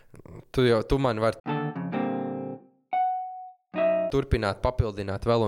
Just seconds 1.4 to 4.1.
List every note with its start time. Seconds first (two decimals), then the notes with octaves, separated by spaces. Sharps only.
1.46 D#2 D3 A4
1.75 F2 C#3
1.92 A#2 D3 G3 A#3 C4
2.93 F#5
3.74 F#2 D#4 E5